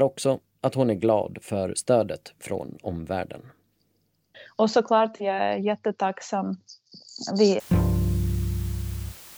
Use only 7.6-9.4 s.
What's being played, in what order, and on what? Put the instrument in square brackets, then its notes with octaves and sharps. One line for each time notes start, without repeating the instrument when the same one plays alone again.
[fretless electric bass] C2 G2 F3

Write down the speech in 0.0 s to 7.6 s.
också att hon är glad för stödet från omvärlden. Och såklart, jag är jättetacksam. Vi